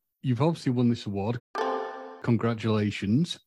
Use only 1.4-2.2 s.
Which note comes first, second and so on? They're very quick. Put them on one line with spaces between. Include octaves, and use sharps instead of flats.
G4 A4 C4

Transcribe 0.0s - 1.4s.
you've obviously won this award.